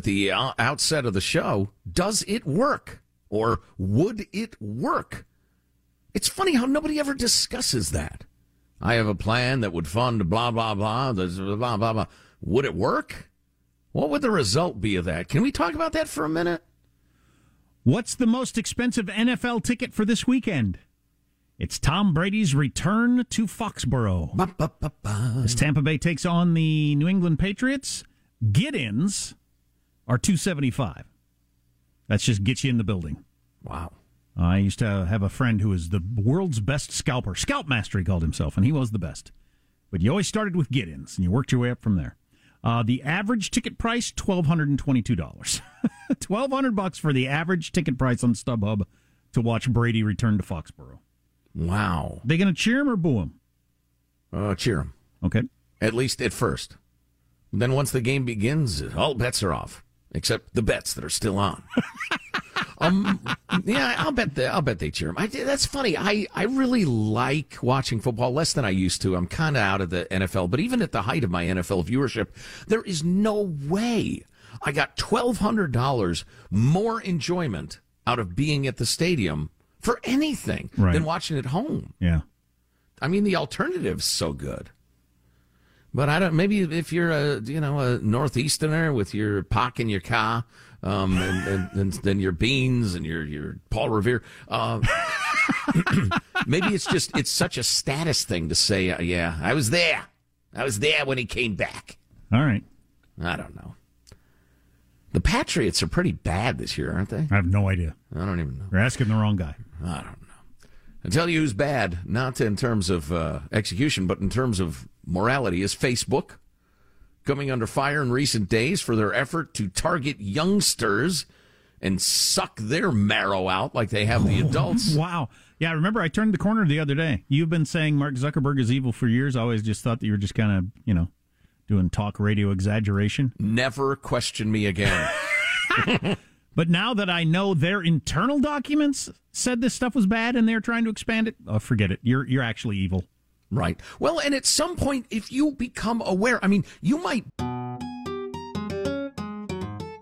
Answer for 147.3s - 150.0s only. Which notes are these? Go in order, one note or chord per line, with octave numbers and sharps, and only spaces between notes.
B2
G#5
G4
A#5
G#3
G3
C#4
G#3
F#3
G#2
A4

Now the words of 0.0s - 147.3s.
the uh, outset of the show, does it work or would it work? It's funny how nobody ever discusses that. I have a plan that would fund blah, blah, blah, blah, blah, blah. Would it work? What would the result be of that? Can we talk about that for a minute? What's the most expensive NFL ticket for this weekend? It's Tom Brady's return to Foxborough. Ba, ba, ba, As Tampa Bay takes on the New England Patriots, get-ins are 275. That's just get you in the building. Wow. I used to have a friend who was the world's best scalper. Scalp master, he called himself, and he was the best. But you always started with get ins, and you worked your way up from there. Uh, the average ticket price, $1,222. 1200 bucks for the average ticket price on StubHub to watch Brady return to Foxborough. Wow. They going to cheer him or boo him? Uh, cheer him. Okay. At least at first. Then once the game begins, all bets are off, except the bets that are still on. um, yeah, I'll bet they, I'll bet they cheer him. I, that's funny. I, I really like watching football less than I used to. I'm kind of out of the NFL, but even at the height of my NFL viewership, there is no way I got twelve hundred dollars more enjoyment out of being at the stadium for anything right. than watching at home. Yeah, I mean the alternative's so good. But I don't. Maybe if you're a you know a northeasterner with your pock in your car, um, and, and, and then your beans and your your Paul Revere, uh, maybe it's just it's such a status thing to say. Uh, yeah, I was there. I was there when he came back. All right. I don't know. The Patriots are pretty bad this year, aren't they? I have no idea. I don't even know. You're asking the wrong guy. I don't know. I tell you who's bad, not in terms of uh, execution, but in terms of morality, is Facebook. Coming under fire in recent days for their effort to target youngsters and suck their marrow out like they have the adults. Wow. Yeah, I remember I turned the corner the other day. You've been saying Mark Zuckerberg is evil for years. I always just thought that you were just kind of, you know, doing talk radio exaggeration. Never question me again. but now that I know their internal documents said this stuff was bad and they're trying to expand it, oh, forget it. You're you're actually evil. Right. Well, and at some point, if you become aware, I mean, you might